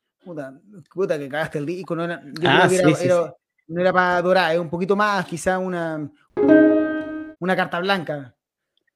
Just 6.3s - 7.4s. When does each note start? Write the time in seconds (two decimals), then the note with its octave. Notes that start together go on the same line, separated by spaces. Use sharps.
6.37 G#4
6.43 C#4
6.48 D#4